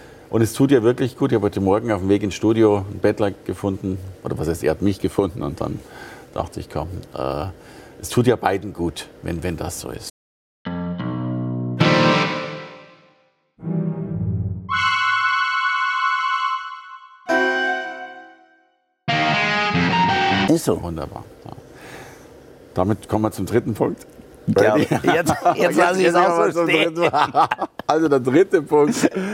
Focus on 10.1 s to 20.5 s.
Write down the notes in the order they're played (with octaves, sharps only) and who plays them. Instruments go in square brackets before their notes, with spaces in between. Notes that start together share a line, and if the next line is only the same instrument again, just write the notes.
[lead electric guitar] F2
B1
[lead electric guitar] D#2 A#2 [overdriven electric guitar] D3 G3 [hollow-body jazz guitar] D#3 F3 [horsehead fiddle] C5
[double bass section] A#2 D#3 E3 F#3 G3
A1 F#2 A2
[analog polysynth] C6 C#6 E6 F#6
[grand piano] C4 F#4 [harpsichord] E4 [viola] F#5 [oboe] G5
[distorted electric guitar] D#3 A#3
G#3
F2
F#2 A#5
F#4 G5
G2 F#4